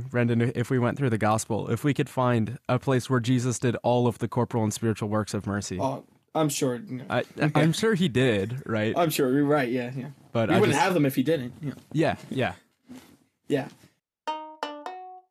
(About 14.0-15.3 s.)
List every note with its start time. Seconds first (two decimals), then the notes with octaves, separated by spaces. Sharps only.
14.27 D#4
14.63 D4
14.86 F#4